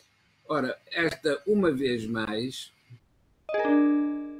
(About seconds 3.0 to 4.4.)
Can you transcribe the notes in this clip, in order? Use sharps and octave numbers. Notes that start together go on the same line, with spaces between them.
D#5
G#4
A#4
D4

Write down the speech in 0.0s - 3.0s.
Ora, esta uma vez mais